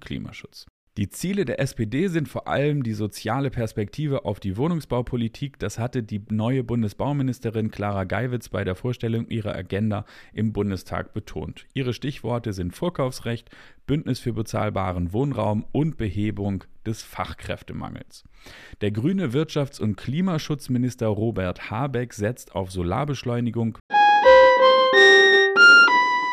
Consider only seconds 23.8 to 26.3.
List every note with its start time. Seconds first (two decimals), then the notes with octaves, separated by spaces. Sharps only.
23.92 G#5
24.24 C5 B5
24.59 C5 C6
24.94 G4 A#6
25.57 F6
25.90 B5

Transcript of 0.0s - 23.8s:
Klimaschutz. Die Ziele der SPD sind vor allem die soziale Perspektive auf die Wohnungsbaupolitik. Das hatte die neue Bundesbauministerin Clara Geiwitz bei der Vorstellung ihrer Agenda im Bundestag betont. Ihre Stichworte sind Vorkaufsrecht, Bündnis für bezahlbaren Wohnraum und Behebung des Fachkräftemangels. Der grüne Wirtschafts- und Klimaschutzminister Robert Habeck setzt auf Solarbeschleunigung,